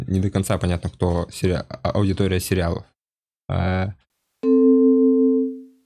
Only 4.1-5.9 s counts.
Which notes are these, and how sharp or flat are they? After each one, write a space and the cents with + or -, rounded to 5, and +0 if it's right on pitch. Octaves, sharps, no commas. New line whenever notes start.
C4 +0 A4 +15